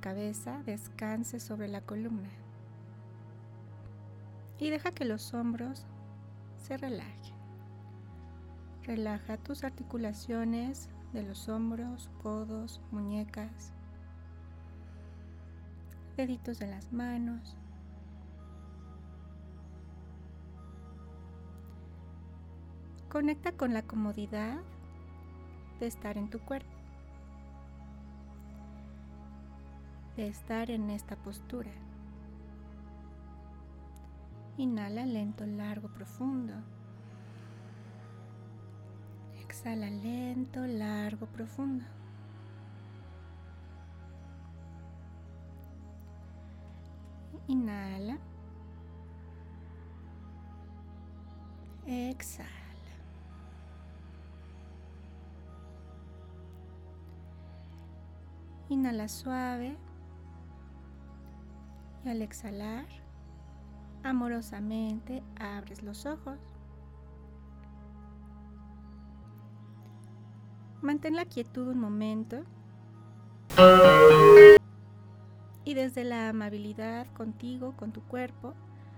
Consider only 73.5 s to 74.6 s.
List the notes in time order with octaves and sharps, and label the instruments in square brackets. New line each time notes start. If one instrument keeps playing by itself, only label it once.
[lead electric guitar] F#3 [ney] C#5
[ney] C#5
[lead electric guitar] D#3
[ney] A#4
[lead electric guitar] D#3
[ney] G#4
[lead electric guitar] D#4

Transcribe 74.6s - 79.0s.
y desde la amabilidad contigo, con tu cuerpo,